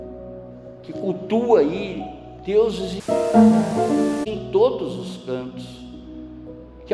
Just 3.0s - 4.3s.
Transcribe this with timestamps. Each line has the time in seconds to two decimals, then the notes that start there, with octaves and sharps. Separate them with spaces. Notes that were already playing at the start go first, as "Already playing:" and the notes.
3.08 F4 A#4 D#5 E5
3.34 A2 A3 A#4 F5
3.50 E3 G3
3.75 F#4 A4 C5 F5
3.90 D4